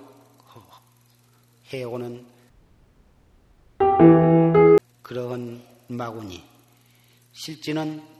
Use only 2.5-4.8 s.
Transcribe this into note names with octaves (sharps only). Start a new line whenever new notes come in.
G4
E3
G#4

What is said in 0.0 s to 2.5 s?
현혹해오는